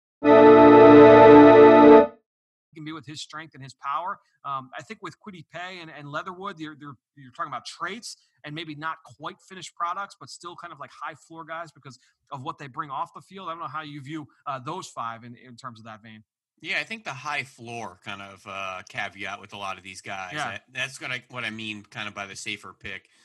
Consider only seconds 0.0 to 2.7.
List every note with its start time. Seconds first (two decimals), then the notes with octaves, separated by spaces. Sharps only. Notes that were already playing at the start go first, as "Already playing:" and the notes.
0.25 A#2 D4 A4 E5 D#6